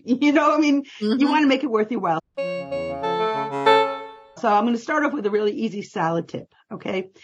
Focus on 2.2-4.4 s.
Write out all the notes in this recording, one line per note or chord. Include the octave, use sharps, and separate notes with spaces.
F3 C#5
C#3
E2 C#5
C#3
F3 A4
A3
C#3
C#3
C#4 A4